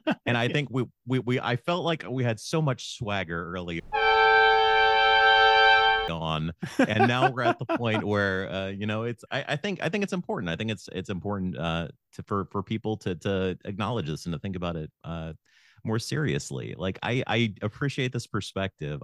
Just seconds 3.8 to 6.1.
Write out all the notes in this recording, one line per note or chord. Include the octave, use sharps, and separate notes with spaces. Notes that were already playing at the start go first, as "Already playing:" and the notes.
A4 C#5 G5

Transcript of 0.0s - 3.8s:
and I think we, we we I felt like we had so much swagger early